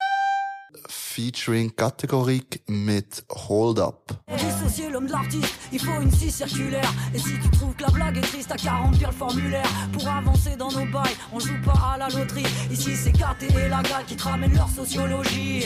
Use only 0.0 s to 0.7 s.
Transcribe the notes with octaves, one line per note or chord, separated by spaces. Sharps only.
G5